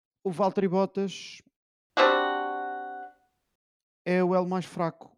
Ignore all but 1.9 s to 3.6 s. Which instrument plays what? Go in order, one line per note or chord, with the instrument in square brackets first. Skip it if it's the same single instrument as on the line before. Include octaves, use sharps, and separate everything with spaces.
[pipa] G3 C4 D4 F#4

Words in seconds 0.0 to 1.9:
o Valtteri Bottas